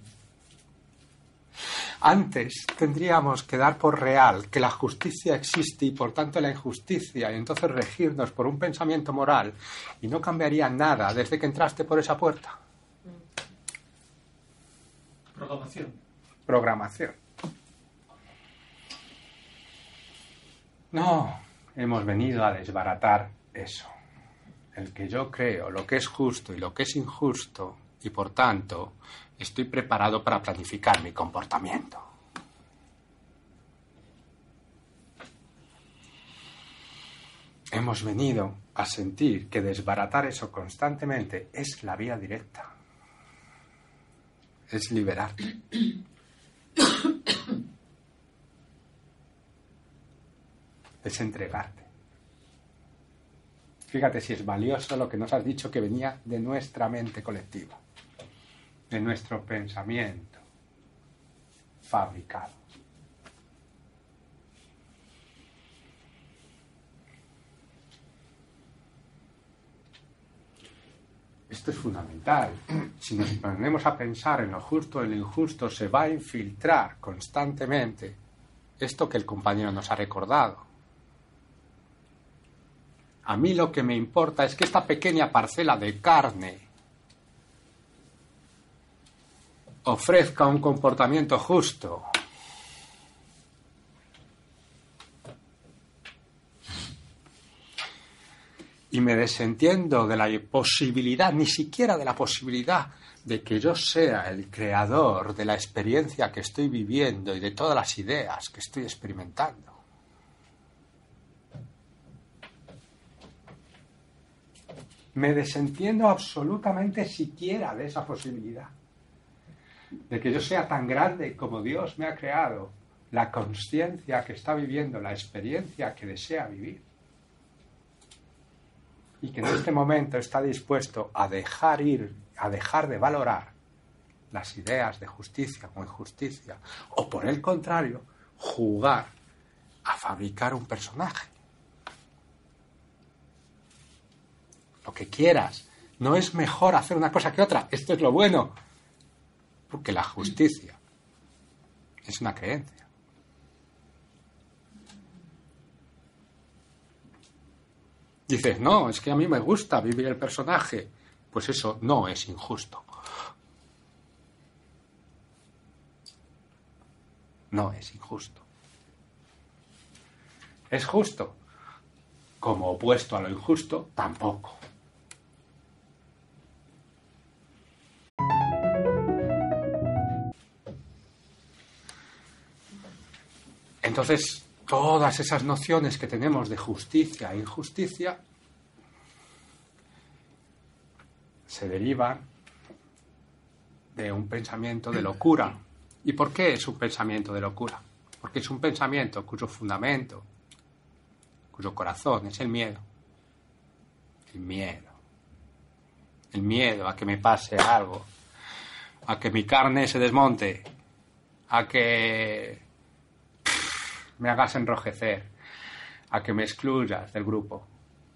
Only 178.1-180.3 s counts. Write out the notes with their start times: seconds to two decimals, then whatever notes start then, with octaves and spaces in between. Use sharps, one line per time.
178.19 C#3 B5
178.30 A5
178.33 C#3
178.41 G#5
178.48 C#2 E5
178.63 F#3 E5
178.74 C#5
178.77 F#3
178.85 B4
178.92 C#2 A4
179.07 D#4 F#4
179.18 C#5
179.22 B1
179.29 E5
179.37 D#4 F#5
179.51 D#4 D#5
179.62 C#5
179.66 D#4
179.74 D#5
179.81 B1 E5
179.96 A1 F#5
180.10 E3